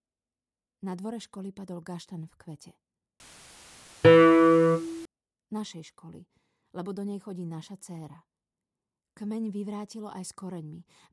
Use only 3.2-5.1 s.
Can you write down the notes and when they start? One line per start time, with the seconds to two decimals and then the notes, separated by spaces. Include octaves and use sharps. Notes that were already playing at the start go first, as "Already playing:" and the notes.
4.05 E3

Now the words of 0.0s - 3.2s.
Na dvore školy padol gaštan v kvete